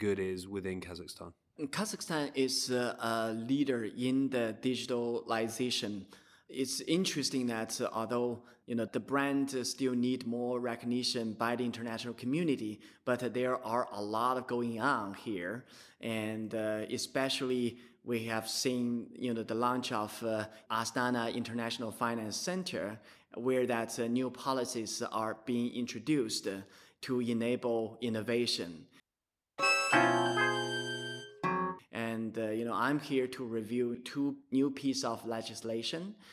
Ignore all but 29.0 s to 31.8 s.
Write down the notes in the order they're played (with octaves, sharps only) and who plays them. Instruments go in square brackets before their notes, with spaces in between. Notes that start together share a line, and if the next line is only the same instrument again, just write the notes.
[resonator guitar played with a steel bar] G4 C#5 [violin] E6 E7
[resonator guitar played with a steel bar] B2 E4 F4 [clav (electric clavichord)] F3 C4 C#4 [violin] G6
[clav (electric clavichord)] G#4 C5
[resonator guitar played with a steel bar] F2 F#3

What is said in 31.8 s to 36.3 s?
And, uh, you know, I'm here to review two new pieces of legislation.